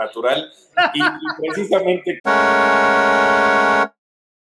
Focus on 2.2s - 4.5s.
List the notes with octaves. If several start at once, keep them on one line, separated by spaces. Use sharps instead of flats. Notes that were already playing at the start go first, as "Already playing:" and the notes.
G#3 A3 C#4 A#4 C#5 F#5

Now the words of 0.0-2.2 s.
natural. Y, precisamente